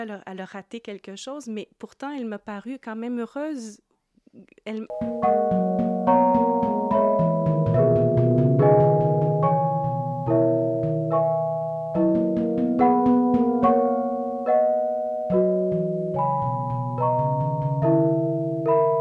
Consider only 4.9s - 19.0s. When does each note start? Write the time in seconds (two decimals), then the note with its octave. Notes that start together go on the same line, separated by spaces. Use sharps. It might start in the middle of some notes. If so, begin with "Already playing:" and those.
Already playing: B4 D#5 G#5
5.01 A#3
5.22 G#3 A#4 D#5 F#5 C#6
5.51 F#3
5.79 A#3
6.07 B3 C#5 F#5 A#5 C#6
6.35 A#3
6.63 G#3
6.91 G#3 C#5 E5 B5
7.19 E3
7.46 D#3
7.66 A#2
7.74 B2 G#4 B4 E5
7.96 A#2
8.17 B2
8.38 C#3
8.59 D#3 D#4 G#4 B4 D#5 G#5
8.80 D#3
9.01 D#3
9.22 D#3
9.43 E3 C#5 G#5 C#6
9.84 B2
10.26 B2 E4 A#4 C#5 E5
10.83 D#3
11.11 B4 E5 G#5 C#6
11.94 F#3 E4 B4 D#5
12.15 A#3
12.37 A#3
12.58 B3
12.79 B3 G#4 B4 F#5 B5
13.06 B3
13.34 A#3
13.62 A#3 C#5 F#5 C#6
14.46 B4 D#5 F#5
15.30 F#3 F#4 B4 D#5
15.72 E3
16.14 C#3 C#5 G#5 B5
16.42 B2
16.70 B2
16.98 B2 B4 D#5 A#5 C#6
17.19 C#3
17.40 D#3
17.62 C#3
17.82 D#3 E4 A#4 E5
18.66 A#4 E5 B5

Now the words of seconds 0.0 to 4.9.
elle a, elle a raté quelque chose, mais pourtant, elle m'a paru quand même heureuse. Elle,